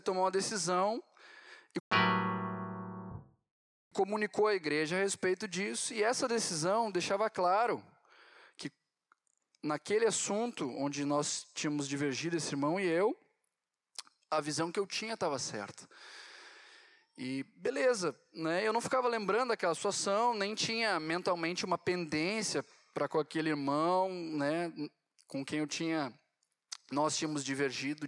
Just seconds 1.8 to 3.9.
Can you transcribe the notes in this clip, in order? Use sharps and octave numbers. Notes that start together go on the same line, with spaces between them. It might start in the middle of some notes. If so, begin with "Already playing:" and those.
A2 F#3 G3 A#4 B4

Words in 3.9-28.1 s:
comunicou à igreja a respeito disso, e essa decisão deixava claro que naquele assunto onde nós tínhamos divergido, esse irmão e eu, a visão que eu tinha estava certa. E beleza, né? Eu não ficava lembrando daquela situação, nem tinha mentalmente uma pendência para com aquele irmão, né? Com quem eu tinha, nós tínhamos divergido